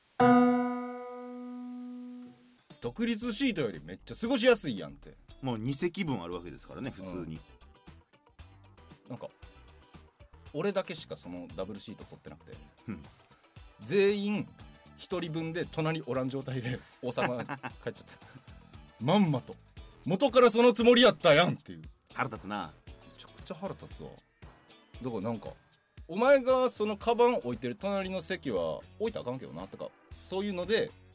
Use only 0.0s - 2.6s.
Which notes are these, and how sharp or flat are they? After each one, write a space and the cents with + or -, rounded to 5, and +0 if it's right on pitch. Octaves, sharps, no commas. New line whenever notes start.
B3 +0 F#5 -40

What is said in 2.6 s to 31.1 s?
独立シートよりめっちゃ過ごしやすいやんって。もう2席分あるわけですからね普通に、なんか俺だけしかそのダブルシート取ってなくて。うん。全員 1人分で隣おらん状態で大阪に 帰っちゃった。まんまと元からそのつもりやったやんっていう。め腹立つな。ちゃくちゃ腹立つわ。だからなんかお前がそのカバン置いてる隣の席は置いたらあかんけどなとかそういうので